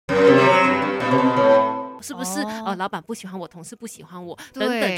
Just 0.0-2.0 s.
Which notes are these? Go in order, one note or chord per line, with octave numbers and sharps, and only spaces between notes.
F#2
C3
G3
F#3
G2
G2
B2
C3
B2
A2